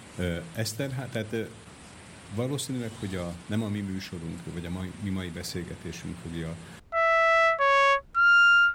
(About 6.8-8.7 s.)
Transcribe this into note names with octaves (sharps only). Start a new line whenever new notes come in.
E5
C#5
F6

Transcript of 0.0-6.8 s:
Eszter, hát, tehát valószínűleg, hogy a, nem a mi műsorunk, vagy a mai, mi mai beszélgetésünk fogja